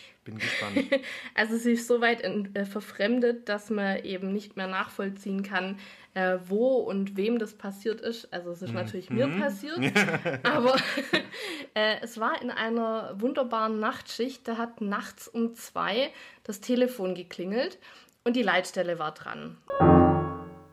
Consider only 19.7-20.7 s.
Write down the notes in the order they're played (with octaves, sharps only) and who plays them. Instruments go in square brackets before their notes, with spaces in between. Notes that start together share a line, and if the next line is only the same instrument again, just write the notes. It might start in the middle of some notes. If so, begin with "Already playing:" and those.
Already playing: [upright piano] C#5
F2 D#3